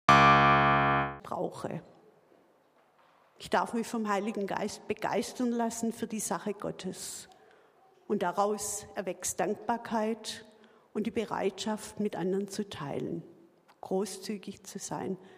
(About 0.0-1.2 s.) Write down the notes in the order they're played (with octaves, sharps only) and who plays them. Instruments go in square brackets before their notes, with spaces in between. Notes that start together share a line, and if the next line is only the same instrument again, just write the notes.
[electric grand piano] C#2 D6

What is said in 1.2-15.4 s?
brauche. Ich darf mich vom Heiligen Geist begeistern lassen für die Sache Gottes. Und daraus erwächst Dankbarkeit und die Bereitschaft, mit anderen zu teilen, großzügig zu sein,